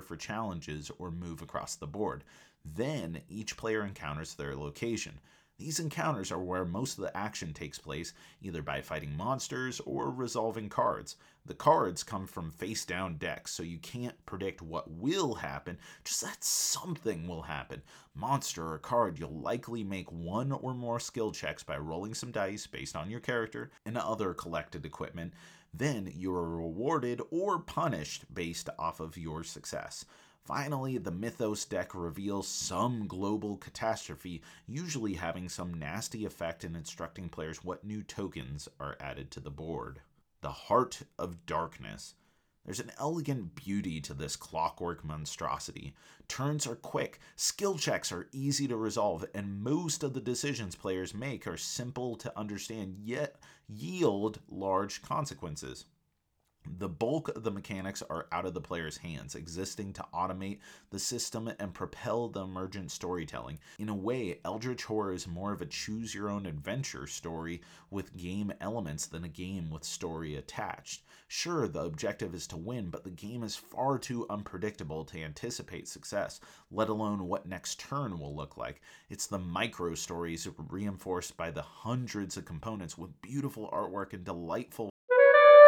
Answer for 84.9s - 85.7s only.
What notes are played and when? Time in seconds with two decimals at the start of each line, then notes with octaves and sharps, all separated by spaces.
85.10 B4
85.18 C#5
85.34 D5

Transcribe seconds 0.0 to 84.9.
for challenges or move across the board. Then, each player encounters their location. These encounters are where most of the action takes place, either by fighting monsters or resolving cards. The cards come from face down decks, so you can't predict what will happen, just that something will happen. Monster or card, you'll likely make one or more skill checks by rolling some dice based on your character and other collected equipment. Then you are rewarded or punished based off of your success. Finally, the Mythos deck reveals some global catastrophe, usually having some nasty effect in instructing players what new tokens are added to the board. The Heart of Darkness. There's an elegant beauty to this clockwork monstrosity. Turns are quick, skill checks are easy to resolve, and most of the decisions players make are simple to understand yet yield large consequences. The bulk of the mechanics are out of the player's hands, existing to automate the system and propel the emergent storytelling. In a way, Eldritch Horror is more of a choose your own adventure story with game elements than a game with story attached. Sure, the objective is to win, but the game is far too unpredictable to anticipate success, let alone what next turn will look like. It's the micro stories reinforced by the hundreds of components with beautiful artwork and delightful